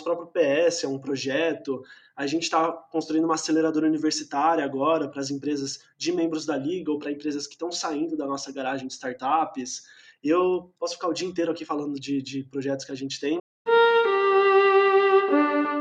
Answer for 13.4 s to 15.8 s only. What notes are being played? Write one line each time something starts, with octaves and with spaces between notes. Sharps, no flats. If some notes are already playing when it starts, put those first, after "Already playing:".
A#4
G4
D4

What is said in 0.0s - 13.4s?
próprio PS, é um projeto, a gente está construindo uma aceleradora universitária agora para as empresas de membros da Liga ou para empresas que estão saindo da nossa garagem de startups. Eu posso ficar o dia inteiro aqui falando de, de projetos que a gente tem,